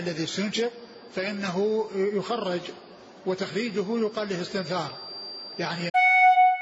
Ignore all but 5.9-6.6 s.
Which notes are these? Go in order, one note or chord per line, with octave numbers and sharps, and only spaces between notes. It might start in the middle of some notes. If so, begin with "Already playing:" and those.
F#5